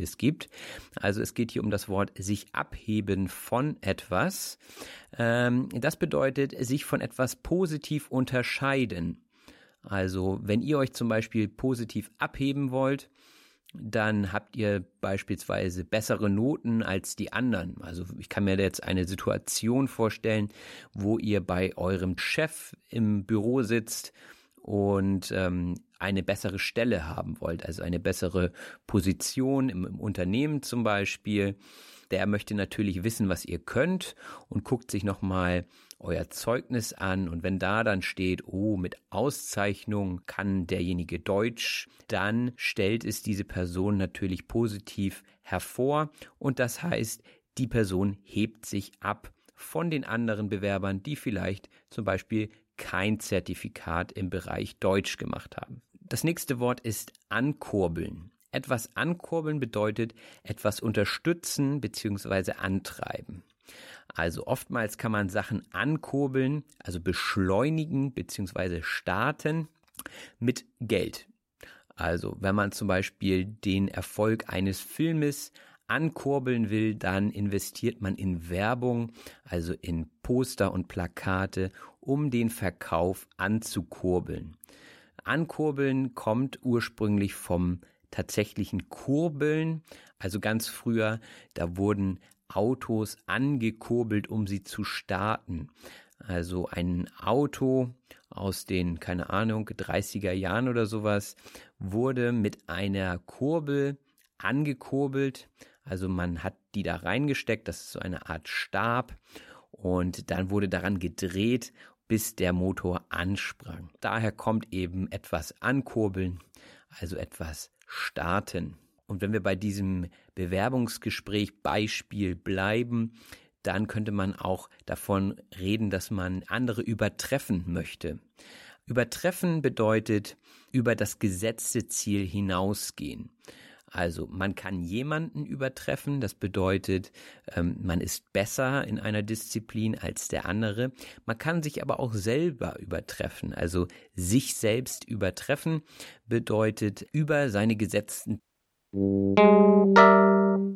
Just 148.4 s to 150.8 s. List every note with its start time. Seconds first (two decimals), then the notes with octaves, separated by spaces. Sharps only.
148.95 G2
149.37 G3 G#3
149.96 A#4 D5 E5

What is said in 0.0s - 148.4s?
es gibt. Also es geht hier um das Wort sich abheben von etwas. Ähm, das bedeutet sich von etwas positiv unterscheiden. Also wenn ihr euch zum Beispiel positiv abheben wollt, dann habt ihr beispielsweise bessere Noten als die anderen. Also ich kann mir jetzt eine Situation vorstellen, wo ihr bei eurem Chef im Büro sitzt und ähm, eine bessere Stelle haben wollt, also eine bessere Position im, im Unternehmen zum Beispiel. Der möchte natürlich wissen, was ihr könnt und guckt sich nochmal euer Zeugnis an und wenn da dann steht, oh, mit Auszeichnung kann derjenige Deutsch, dann stellt es diese Person natürlich positiv hervor und das heißt, die Person hebt sich ab von den anderen Bewerbern, die vielleicht zum Beispiel kein Zertifikat im Bereich Deutsch gemacht haben. Das nächste Wort ist ankurbeln. Etwas ankurbeln bedeutet etwas unterstützen bzw. antreiben. Also oftmals kann man Sachen ankurbeln, also beschleunigen bzw. starten mit Geld. Also wenn man zum Beispiel den Erfolg eines Filmes ankurbeln will, dann investiert man in Werbung, also in Poster und Plakate, um den Verkauf anzukurbeln. Ankurbeln kommt ursprünglich vom tatsächlichen Kurbeln. Also ganz früher, da wurden Autos angekurbelt, um sie zu starten. Also ein Auto aus den, keine Ahnung, 30er Jahren oder sowas wurde mit einer Kurbel angekurbelt. Also man hat die da reingesteckt, das ist so eine Art Stab und dann wurde daran gedreht, bis der Motor ansprang. Daher kommt eben etwas ankurbeln, also etwas starten. Und wenn wir bei diesem Bewerbungsgespräch Beispiel bleiben, dann könnte man auch davon reden, dass man andere übertreffen möchte. Übertreffen bedeutet über das gesetzte Ziel hinausgehen. Also man kann jemanden übertreffen, das bedeutet, ähm, man ist besser in einer Disziplin als der andere. Man kann sich aber auch selber übertreffen. Also sich selbst übertreffen bedeutet über seine gesetzten